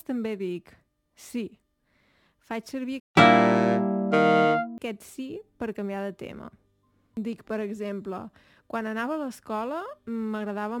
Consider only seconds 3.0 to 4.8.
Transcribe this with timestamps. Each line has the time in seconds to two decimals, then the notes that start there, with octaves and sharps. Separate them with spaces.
3.17 A#2 G3 A#3 D4 E4 G4
4.12 D#3 F5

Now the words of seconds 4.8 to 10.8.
aquest sí per canviar de tema. Dic, per exemple, quan anava a l'escola m'agradava